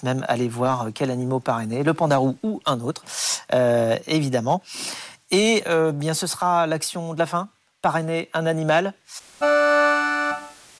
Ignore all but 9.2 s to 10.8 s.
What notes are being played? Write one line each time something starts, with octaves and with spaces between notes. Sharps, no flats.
D4 D5 F#5 E6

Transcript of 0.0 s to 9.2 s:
même aller voir quel animal parrainer, le pandarou ou un autre, euh, évidemment. Et euh, bien ce sera l'action de la fin, parrainer un animal